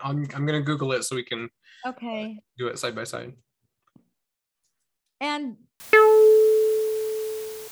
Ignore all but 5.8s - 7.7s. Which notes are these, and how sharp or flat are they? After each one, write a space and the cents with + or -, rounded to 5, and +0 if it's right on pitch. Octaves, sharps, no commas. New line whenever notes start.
A4 -20